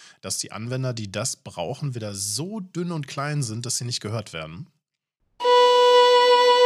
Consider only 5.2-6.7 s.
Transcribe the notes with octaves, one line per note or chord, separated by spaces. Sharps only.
B4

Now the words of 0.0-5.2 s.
dass die Anwender, die das brauchen, wieder so dünn und klein sind, dass sie nicht gehört werden.